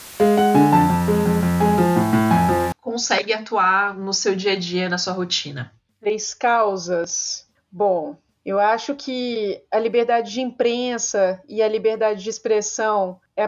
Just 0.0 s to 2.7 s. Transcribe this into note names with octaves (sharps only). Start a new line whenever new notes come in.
G#3 F5
G#3 F#5
D3 G#5
F2 A5
F2
G#3
F2
F2
G#3 G#5
F3
A2
A2
F2 G#5
F3